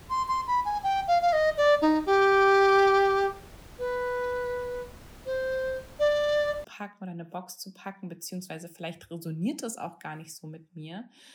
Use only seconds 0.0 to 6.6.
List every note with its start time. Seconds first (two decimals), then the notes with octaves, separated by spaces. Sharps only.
0.10 C6
0.28 C6
0.47 B5
0.65 G#5
0.83 G5
1.08 F5
1.22 F5
1.33 D#5
1.58 D5
1.82 D#4
2.06 G4
3.79 B4
5.26 C5
6.00 D5